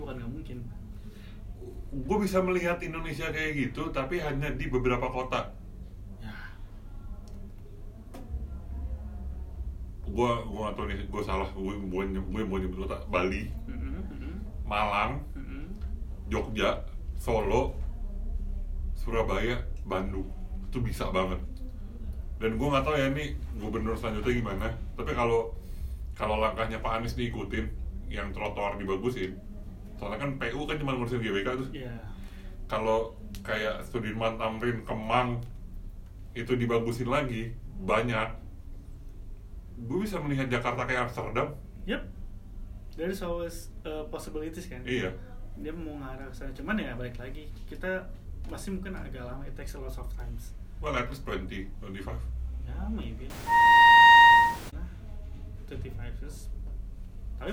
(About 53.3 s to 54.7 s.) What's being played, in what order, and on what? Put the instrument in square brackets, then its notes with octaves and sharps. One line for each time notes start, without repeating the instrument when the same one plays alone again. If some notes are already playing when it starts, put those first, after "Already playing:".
[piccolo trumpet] A#5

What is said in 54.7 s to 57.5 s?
lah. 25 years. Tapi